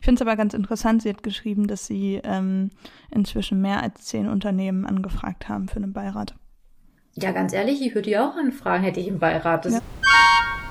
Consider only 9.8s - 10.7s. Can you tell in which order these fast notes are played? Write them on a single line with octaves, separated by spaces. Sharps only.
G6 C#6 F6 A#5